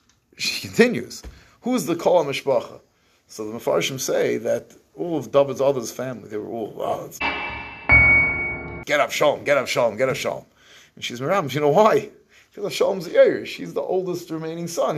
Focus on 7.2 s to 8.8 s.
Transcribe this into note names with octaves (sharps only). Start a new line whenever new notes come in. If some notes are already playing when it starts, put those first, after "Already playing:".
Already playing: E7
C#7